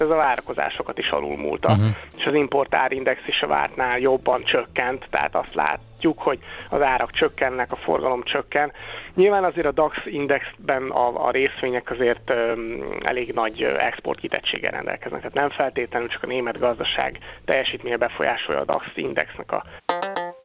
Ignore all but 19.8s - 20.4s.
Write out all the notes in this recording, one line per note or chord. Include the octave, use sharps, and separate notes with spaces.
F3
G3
F3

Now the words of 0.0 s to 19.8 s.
ez a várakozásokat is alulmúlta. Uh-huh. És az importárindex is a vártnál jobban csökkent, tehát azt lát, látjuk, hogy az árak csökkennek, a forgalom csökken. Nyilván azért a DAX indexben a, a részvények azért um, elég nagy exportkitettséggel rendelkeznek. Tehát nem feltétlenül csak a német gazdaság teljesítménye befolyásolja a DAX indexnek a